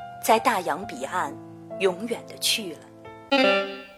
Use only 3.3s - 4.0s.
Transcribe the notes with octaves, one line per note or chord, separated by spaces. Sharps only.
C#4
C4
G3